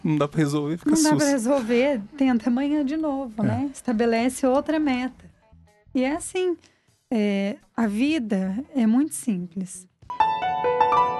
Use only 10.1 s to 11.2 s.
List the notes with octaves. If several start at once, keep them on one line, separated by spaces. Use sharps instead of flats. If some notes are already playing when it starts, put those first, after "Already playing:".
Already playing: B5
A5
F#5
B4
A5
D6
B5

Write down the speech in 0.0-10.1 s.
Não dá pra resolver? Fica Não dá para sussa. resolver, tenta amanhã de novo, né? Estabelece outra meta. E é assim, é, a vida é muito simples.